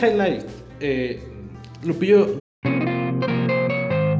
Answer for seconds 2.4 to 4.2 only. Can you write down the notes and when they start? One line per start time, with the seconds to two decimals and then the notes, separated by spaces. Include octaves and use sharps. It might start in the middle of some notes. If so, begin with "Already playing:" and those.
2.65 C3 F3 A#3 C#4
2.81 D#4
2.87 F4
3.22 C5
3.28 C3 F3 A#3 A#4
3.49 C5
3.70 C#5
3.90 G#2 D#3 C5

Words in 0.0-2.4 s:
highlights, eh, Lupillo